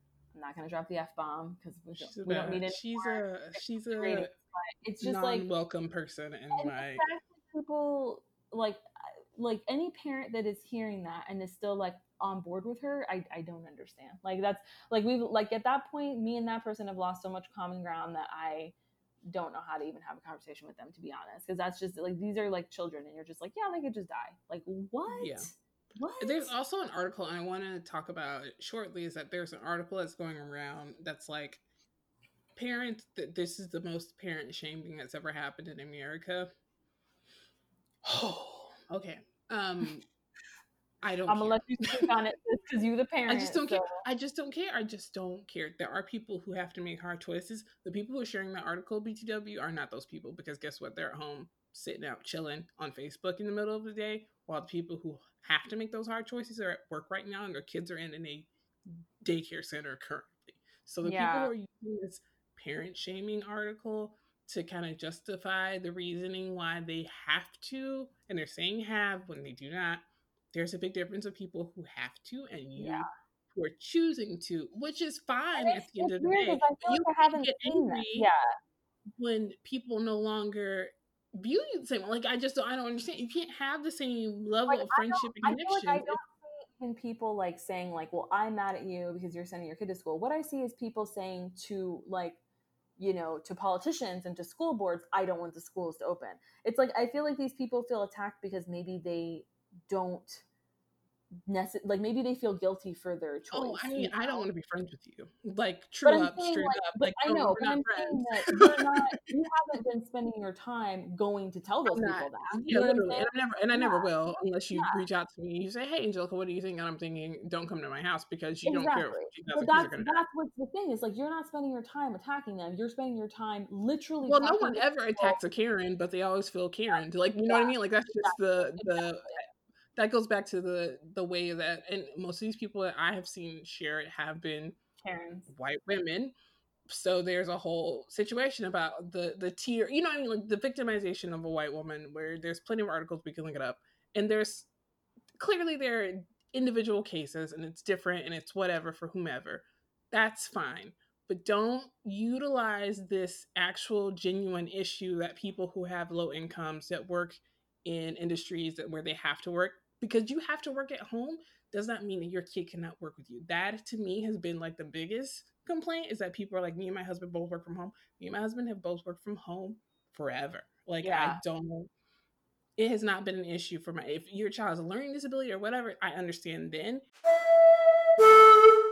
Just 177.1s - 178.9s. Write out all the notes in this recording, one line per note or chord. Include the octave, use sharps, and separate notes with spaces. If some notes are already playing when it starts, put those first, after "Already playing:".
E5
A4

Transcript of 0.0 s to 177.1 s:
I'm not going to drop the F bomb because we, don't, we don't need it. She's a, she's a, it's just like welcome person in my people like uh, like any parent that is hearing that and is still like on board with her I, I don't understand. Like that's like we've like at that point me and that person have lost so much common ground that i don't know how to even have a conversation with them to be honest because that's just like these are like children and you're just like yeah they could just die. Like what? Yeah what? There's also an article, and I want to talk about shortly. Is that there's an article that's going around that's like parents that this is the most parent shaming that's ever happened in America. Oh, okay. Um, I don't. I'm gonna let you speak on it because you the parent. I just don't so. care. I just don't care. I just don't care. There are people who have to make hard choices. The people who are sharing that article, BTW, are not those people because guess what? They're at home sitting out chilling on Facebook in the middle of the day, while the people who have to make those hard choices are at work right now and their kids are in, a daycare center currently. So the yeah. people who are using this parent shaming article to kind of justify the reasoning why they have to, and they're saying have when they do not. There's a big difference of people who have to and you yeah. who are choosing to, which is fine at the end of the day. you like get angry yeah. when people no longer view you the same. Like I just don't, I don't understand. You can't have the same level like, of friendship and connection. I, like I don't see in people like saying like, "Well, I'm mad at you because you're sending your kid to school." What I see is people saying to like, you know, to politicians and to school boards, "I don't want the schools to open." It's like I feel like these people feel attacked because maybe they don't like maybe they feel guilty for their choice. Oh, I mean, I don't want to be friends with you. Like true up, straight like, up. Like I oh, know, no, but I'm saying that you're not. You haven't been spending your time going to tell those people that. Yeah, literally, and I never, and I never will unless you yeah. reach out to me. And you say, "Hey, Angelica, what do you think?" And I'm thinking, "Don't come to my house because you exactly. don't care." But that's that's what's the thing is like you're not spending your time attacking them. You're spending your time literally. Well, no one ever attacks a Karen, but they always feel Karen. Like you know what I mean? Like that's just the the that goes back to the the way that and most of these people that I have seen share it have been Karens. white women. So there's a whole situation about the the tier, you know, I mean, like the victimization of a white woman, where there's plenty of articles we can look it up, and there's clearly there are individual cases, and it's different, and it's whatever for whomever. That's fine, but don't utilize this actual genuine issue that people who have low incomes that work in industries that where they have to work because you have to work at home does not mean that your kid cannot work with you. That to me has been like the biggest complaint is that people are like, me and my husband both work from home. Me and my husband have both worked from home forever. Like yeah. I don't it has not been an issue for my if your child has a learning disability or whatever, I understand then.